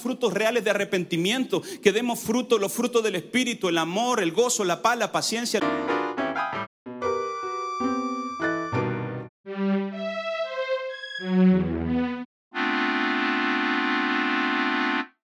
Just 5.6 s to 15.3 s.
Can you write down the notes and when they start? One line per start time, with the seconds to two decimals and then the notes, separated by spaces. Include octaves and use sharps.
5.61 F2 D#3 A#3 D4 E4 F4
5.87 D4 F4 F#4 G#4 A#4 B4
6.17 F2 E3 C#4 E4 G4
6.35 E5 F5 G5 G#5 B5 D#6
6.53 A2 G3
6.86 B2
7.02 G4 A#4 B4 D6
7.43 F#4
7.80 B3 C4 G4
8.40 E3 E4 A4 D#5 F#6 A6
8.72 C2 G2 B2 D#3 A5 D7
9.44 G3
9.90 E5
10.42 C5
10.87 G#6
11.18 F#3
11.49 E2
11.83 B3
12.54 A3 B3 C4 D4 F4